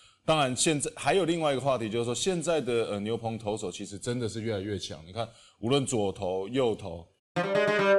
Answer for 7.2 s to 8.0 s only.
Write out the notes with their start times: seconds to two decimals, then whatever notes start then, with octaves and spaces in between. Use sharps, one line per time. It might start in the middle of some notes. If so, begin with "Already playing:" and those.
7.36 F3
7.43 G3
7.55 G#3
7.67 G#3
7.79 G3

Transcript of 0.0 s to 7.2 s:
当然，现在还有另外一个话题，就是说现在的呃牛棚投手其实真的是越来越强。你看，无论左投右投，